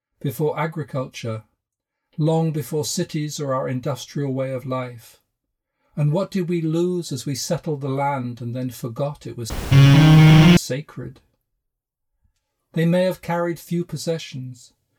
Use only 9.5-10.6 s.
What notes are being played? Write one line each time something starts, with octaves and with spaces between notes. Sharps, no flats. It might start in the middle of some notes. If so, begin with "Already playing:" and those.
C#3
D#3
D#3
F#3
F3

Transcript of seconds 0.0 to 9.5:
before agriculture, long before cities or our industrial way of life? And what did we lose as we settled the land and then forgot it was